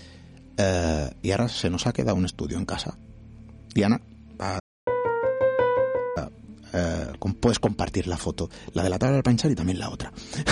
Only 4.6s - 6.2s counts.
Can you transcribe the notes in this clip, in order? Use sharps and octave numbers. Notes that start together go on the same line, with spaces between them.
B4
A#4
C5
C5
B4
C5
B4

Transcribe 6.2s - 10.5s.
eh, puedes compartir la foto, la de la tabla de planchar y también la otra.